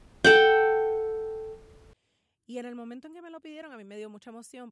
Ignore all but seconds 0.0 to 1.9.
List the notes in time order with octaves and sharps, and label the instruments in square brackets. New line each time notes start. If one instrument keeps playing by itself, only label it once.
[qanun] A4 F#5 G5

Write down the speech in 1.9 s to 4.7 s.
Y en el momento en que me lo pidieron, a mí me dio mucha emoción